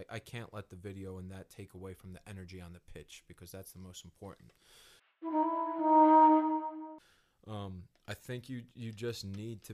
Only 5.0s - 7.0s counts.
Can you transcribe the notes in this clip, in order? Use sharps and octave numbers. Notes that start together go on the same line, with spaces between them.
E4
D#4
E4
D#4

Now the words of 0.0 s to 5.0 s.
I, I can't let the video and that take away from the energy on the pitch because that's the most important.